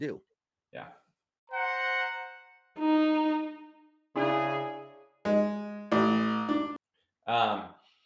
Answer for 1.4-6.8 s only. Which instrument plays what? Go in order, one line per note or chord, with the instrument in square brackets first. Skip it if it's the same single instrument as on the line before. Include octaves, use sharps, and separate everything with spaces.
[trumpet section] C5 F#5 A#5
[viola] D#4
[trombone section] C#3 G#4 [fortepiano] D4 E4
[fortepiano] G#3
A1
D4